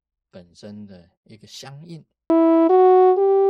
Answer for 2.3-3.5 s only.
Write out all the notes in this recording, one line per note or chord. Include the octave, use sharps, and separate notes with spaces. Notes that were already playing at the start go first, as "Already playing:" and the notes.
Already playing: E4
F#4
G4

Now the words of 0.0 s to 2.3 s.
本身的一个相应，